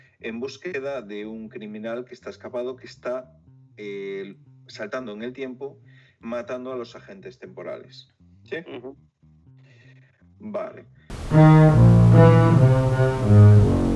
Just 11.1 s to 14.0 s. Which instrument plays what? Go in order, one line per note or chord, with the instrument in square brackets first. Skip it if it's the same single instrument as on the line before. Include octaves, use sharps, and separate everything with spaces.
[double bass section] D#3
A#1
E3
C3
C3
G#2
F#1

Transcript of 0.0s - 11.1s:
en búsqueda de un criminal que está escapado, que está eh, saltando en el tiempo, matando a los agentes temporales. ¿Sí? Vale.